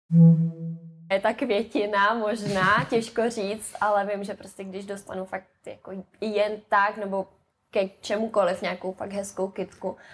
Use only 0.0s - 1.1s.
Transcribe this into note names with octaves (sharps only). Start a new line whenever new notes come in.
E3